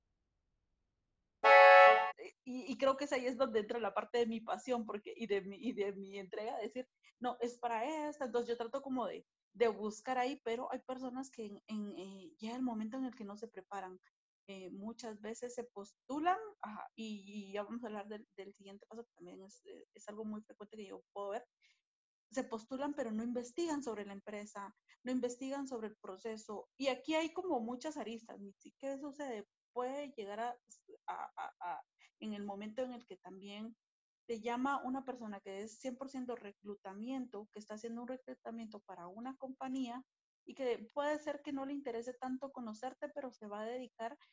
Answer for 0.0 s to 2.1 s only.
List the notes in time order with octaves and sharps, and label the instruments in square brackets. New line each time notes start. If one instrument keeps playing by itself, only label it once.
[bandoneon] A4 C#5 E5 F#5 G#5